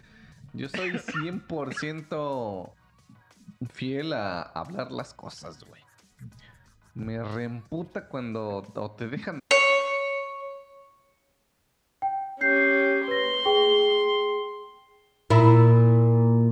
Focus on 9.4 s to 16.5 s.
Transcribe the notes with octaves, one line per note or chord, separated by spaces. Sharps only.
C#5
G5
C#4 G4 G6 C7
B4 C6 A#6
G#4 G5
A#2 E4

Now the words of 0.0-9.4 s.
Yo soy 100% fiel a hablar las cosas, güey. Me reemputa cuando o te dejan